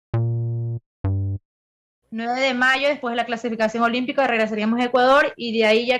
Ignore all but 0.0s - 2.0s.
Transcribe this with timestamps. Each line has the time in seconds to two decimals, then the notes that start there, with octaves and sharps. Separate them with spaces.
0.14 A#2
1.04 G2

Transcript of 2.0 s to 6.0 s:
9 de mayo, después de la clasificación olímpica, regresaríamos a Ecuador y de ahí ya